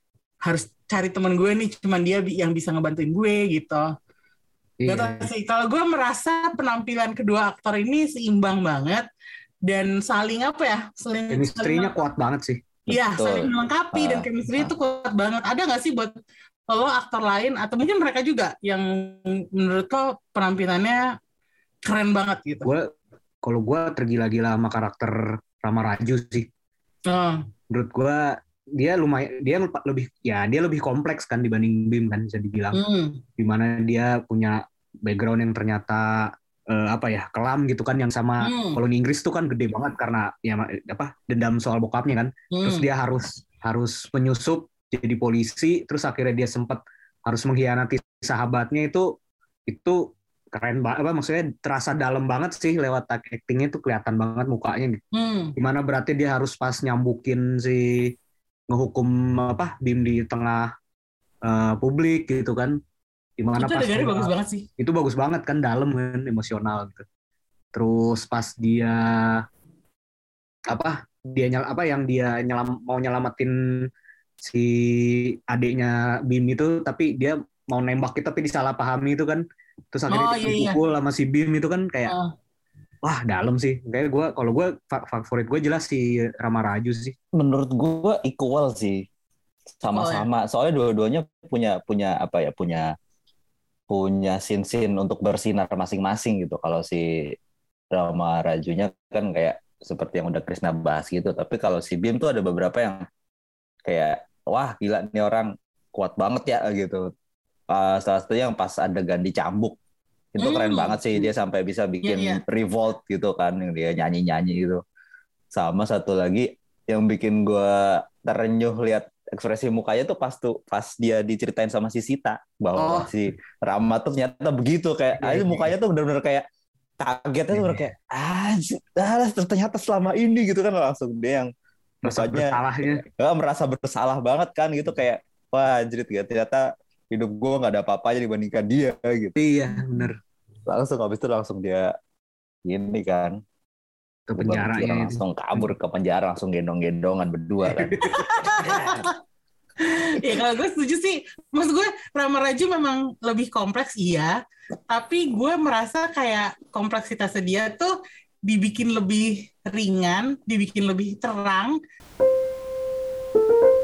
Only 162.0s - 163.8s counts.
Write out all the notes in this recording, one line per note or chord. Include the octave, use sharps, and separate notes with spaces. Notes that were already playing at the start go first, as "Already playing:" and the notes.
C5
A4
A#4
C5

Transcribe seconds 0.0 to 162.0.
harus cari temen gue nih cuman dia yang bisa ngebantuin gue gitu. Gak tau Iya. sih, kalau gue merasa penampilan kedua aktor ini seimbang banget dan saling apa ya, saling Chemistry-nya kuat banget sih. Iya, saling melengkapi dan Ah, chemistry ah. itu kuat banget. Ada nggak sih buat lo aktor lain atau mungkin mereka juga yang menurut lo penampilannya keren banget gitu? Gue kalau gue tergila-gila sama karakter Rama Raju sih. Oh, Menurut gue dia lumayan dia lebih ya dia lebih kompleks kan dibanding Bim kan bisa dibilang. hmm. Di mana dia punya background yang ternyata eh, apa ya kelam gitu kan yang sama Hmm. kalau di Inggris tuh kan gede banget karena ya apa dendam soal bokapnya kan. terus Hmm. dia harus harus menyusup jadi polisi terus akhirnya dia sempat harus mengkhianati sahabatnya itu itu keren banget apa maksudnya terasa dalam banget sih lewat actingnya itu kelihatan banget mukanya gitu. Hmm. gimana berarti dia harus pas nyambukin si ngehukum apa Bim di tengah eh, publik gitu kan gimana itu pas dia- bagus banget sih. itu bagus banget kan dalam kan emosional gitu. Terus pas dia apa dia nyel apa yang dia nyelam mau nyelamatin si adiknya Bim itu tapi dia mau nembak kita tapi disalahpahami itu kan. Terus akhirnya Oh, iya, iya. dipukul sama si Bim itu kan kayak Oh. wah dalam sih. Kayak gue kalau gue fa- favorit gue jelas si Rama Raju sih. Menurut gue equal sih. Sama-sama. Soalnya dua-duanya punya punya apa ya punya punya scene-scene untuk bersinar masing-masing gitu. Kalau si Rama Rajunya kan kayak seperti yang udah Krisna bahas gitu. Tapi kalau si Bim tuh ada beberapa yang kayak wah gila nih orang kuat banget ya gitu. Uh, salah satunya yang pas adegan dicambuk itu Hmm. keren banget sih dia sampai bisa bikin Iya, iya. revolt gitu kan yang dia nyanyi-nyanyi gitu. Sama satu lagi yang bikin gua terenyuh lihat ekspresi mukanya tuh pas tuh pas dia diceritain sama si Sita bahwa Oh. si Rama tuh ternyata begitu kayak Iya, aja iya. mukanya tuh bener-bener kayak kagetnya tuh bener kayak ah ah, ternyata selama ini gitu kan langsung dia yang Rasa mukanya bersalahnya eh, merasa bersalah banget kan gitu kayak wah anjir ya, ternyata hidup gua nggak ada apa-apanya dibandingkan dia gitu iya bener langsung habis itu langsung dia ini kan ke penjara ya langsung kabur ke penjara langsung gendong-gendongan berdua kan. Ya kalau gue setuju sih. Maksud gue Rama Raju memang lebih kompleks iya. Tapi gue merasa kayak kompleksitasnya dia tuh dibikin lebih ringan dibikin lebih terang